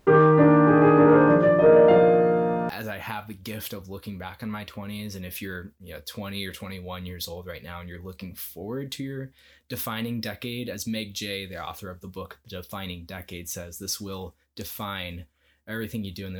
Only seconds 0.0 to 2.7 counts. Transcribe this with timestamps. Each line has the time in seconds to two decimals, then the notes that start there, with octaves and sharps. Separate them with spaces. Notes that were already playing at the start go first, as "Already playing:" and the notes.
0.07 D#3 G4
0.38 A#3 D4
0.67 D#3 G#4
0.82 G#4
0.97 A#3 D4
1.08 A#4
1.13 C5
1.28 F3 D5
1.43 D5
1.58 A#3 D#4 D#5
1.74 D5
1.88 F3 F5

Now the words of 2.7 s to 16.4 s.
as I have the gift of looking back on my 20s, and if you're you know 20 or 21 years old right now, and you're looking forward to your defining decade, as Meg Jay, the author of the book The Defining Decade, says, this will define everything you do in the